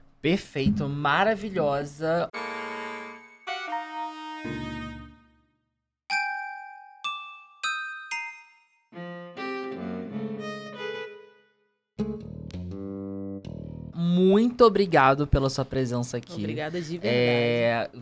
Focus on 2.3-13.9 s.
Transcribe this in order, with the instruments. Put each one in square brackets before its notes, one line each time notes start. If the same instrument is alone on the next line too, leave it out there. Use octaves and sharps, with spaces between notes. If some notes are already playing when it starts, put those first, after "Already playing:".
[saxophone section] A2 G#3 A#3 [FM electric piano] C#7
[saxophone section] F#4 G4 F#5 [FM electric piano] F5 D6
[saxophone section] D#4 [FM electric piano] F5 A#5
[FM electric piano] C#2 A#2 D3
[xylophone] G5 G#5 G6 D7
D6 E7
D#6 E6 G6 D#7
A#5 C7 D#7
[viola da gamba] F3
C4 G4
F#2 A#3
G#2 C#3 A3
D#5
G#4 A4 B4
[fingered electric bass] C#2 G#3 A3
D#1
F2
G2
D#1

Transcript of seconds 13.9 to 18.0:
Muito obrigado pela sua presença aqui. Obrigada de verdade. É...